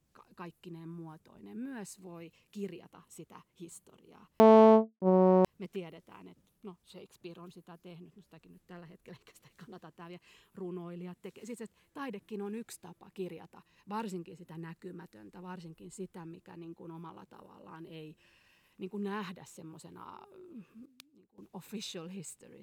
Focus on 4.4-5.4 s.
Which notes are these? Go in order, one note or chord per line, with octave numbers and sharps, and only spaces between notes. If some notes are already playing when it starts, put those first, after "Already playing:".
Already playing: A3
F#3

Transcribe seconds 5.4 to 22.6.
Me tiedetään, että no Shakespeare on sitä tehnyt, no sitäkin nyt tällä hetkellä, eikä sitä ei kannata tämä vielä runoilijat tekee. Siis että taidekin on yksi tapa kirjata, varsinkin sitä näkymätöntä, varsinkin sitä, mikä niin kuin omalla tavallaan ei niin kuin nähdä semmoisena niin kuin official history.